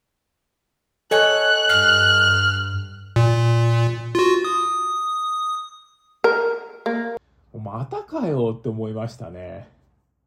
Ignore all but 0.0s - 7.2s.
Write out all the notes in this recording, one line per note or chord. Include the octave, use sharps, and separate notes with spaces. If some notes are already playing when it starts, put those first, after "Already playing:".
A4 C#5 D#5 G#5 F#6
G2 F6
A#2
F4 F#4
D#6
A#4
A#3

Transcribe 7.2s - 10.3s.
またかよって思いましたね。